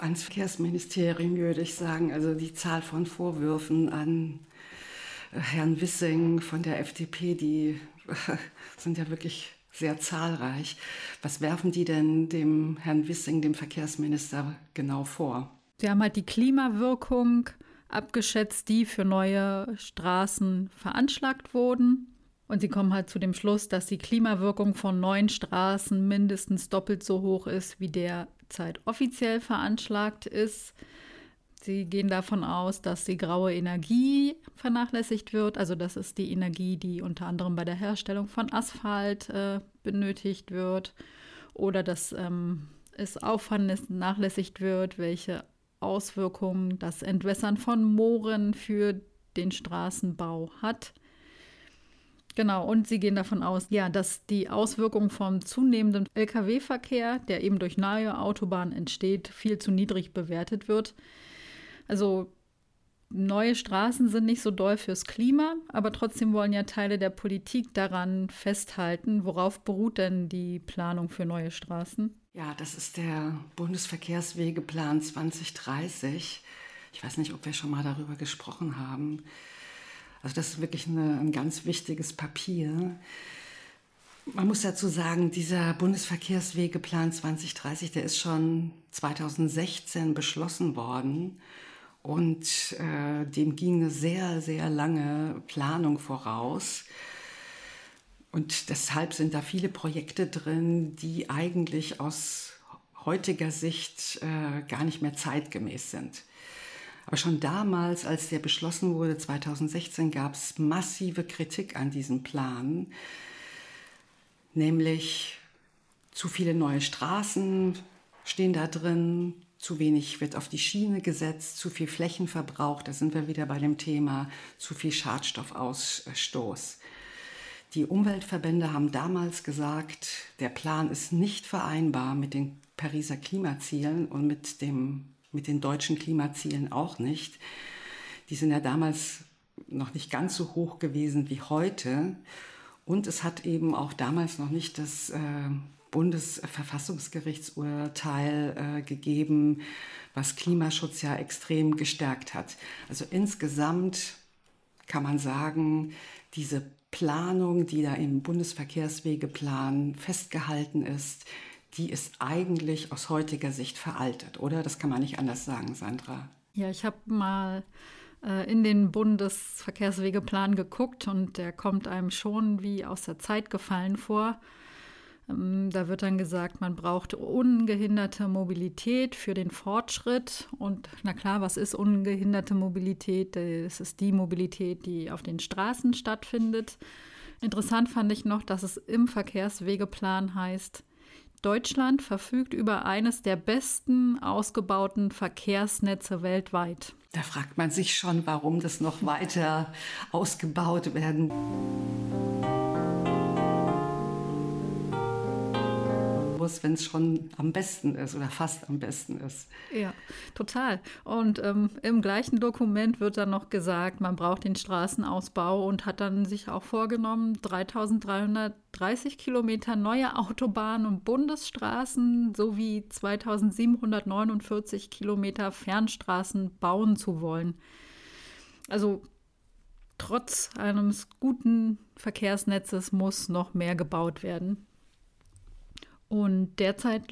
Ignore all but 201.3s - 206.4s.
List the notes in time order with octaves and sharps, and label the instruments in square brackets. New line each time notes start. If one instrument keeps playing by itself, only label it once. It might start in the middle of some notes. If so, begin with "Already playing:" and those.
Already playing: [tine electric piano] A#2 D4 F4
G3 C4
A#2
G3 C4
C3 D#4 G4
F3 A#3
C3 F4 G#4
F3 A#3 D#4 G4
D3 F4 G#4
G3 A#3
D3
G3 A#3
A#2 G4 A#4
G#3 C4
A#2 G#4 C5
G#3 C4
D3